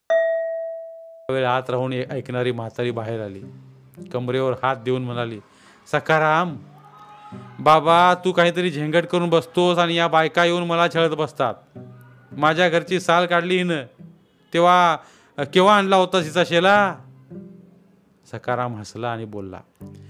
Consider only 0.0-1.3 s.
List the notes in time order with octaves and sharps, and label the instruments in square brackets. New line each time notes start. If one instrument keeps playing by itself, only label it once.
[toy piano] E5